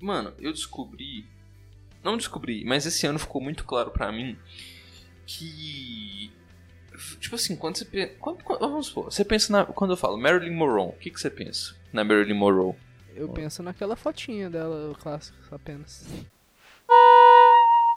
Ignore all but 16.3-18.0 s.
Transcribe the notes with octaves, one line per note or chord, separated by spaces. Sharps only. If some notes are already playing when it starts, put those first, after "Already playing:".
B4 A#5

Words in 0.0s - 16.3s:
Mano, eu descobri. Não descobri, mas esse ano ficou muito claro pra mim que. Tipo assim, quando você pensa. Quando, quando- vamos supor, você pensa na. Quando eu falo Marilyn Monroe, o que, que você pensa na Marilyn Monroe? Eu penso naquela fotinha dela, clássica, apenas.